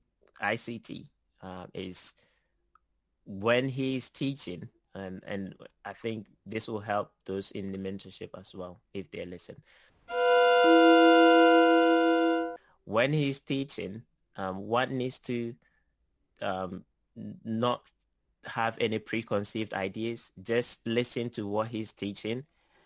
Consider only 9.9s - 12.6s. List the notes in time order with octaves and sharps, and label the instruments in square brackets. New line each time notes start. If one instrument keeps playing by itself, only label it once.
[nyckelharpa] B4 F5
[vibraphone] E4